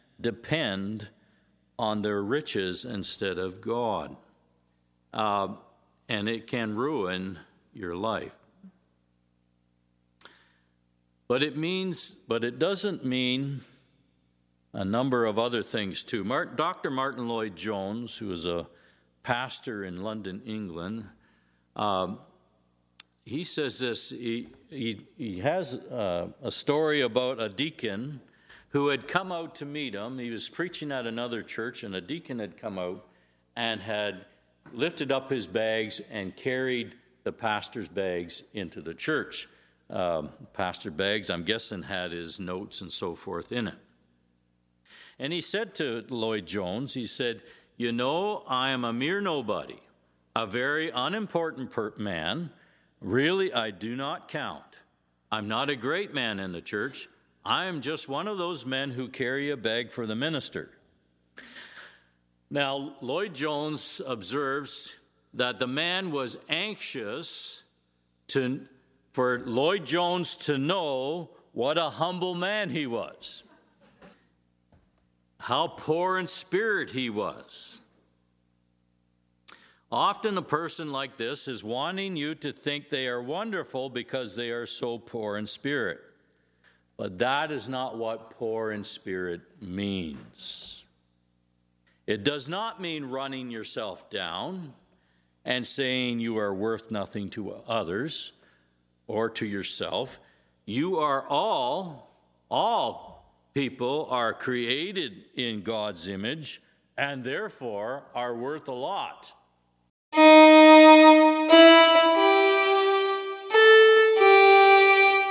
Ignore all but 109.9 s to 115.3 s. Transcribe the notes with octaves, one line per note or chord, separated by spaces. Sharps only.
D#4
E4
G4
A4
G4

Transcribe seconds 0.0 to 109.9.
depend on their riches instead of God. Uh, and it can ruin your life. But it means, but it doesn't mean a number of other things too. Martyn, Dr. Martyn Lloyd-Jones, who is a pastor in London, England, um, he says this. He, he, he has uh, a story about a deacon who had come out to meet him. He was preaching at another church, and a deacon had come out and had lifted up his bags and carried the pastor's bags into the church. Um, pastor bags, I'm guessing, had his notes and so forth in it. And he said to Lloyd-Jones, he said, You know, I am a mere nobody, a very unimportant man. Really, I do not count. I'm not a great man in the church. I am just one of those men who carry a bag for the minister. Now, Lloyd-Jones observes that the man was anxious to, for Lloyd-Jones to know what a humble man he was how poor in spirit he was. Often a person like this is wanting you to think they are wonderful because they are so poor in spirit. But that is not what poor in spirit means. It does not mean running yourself down and saying you are worth nothing to others or to yourself. You are all, all people are created in God's image and therefore are worth a lot.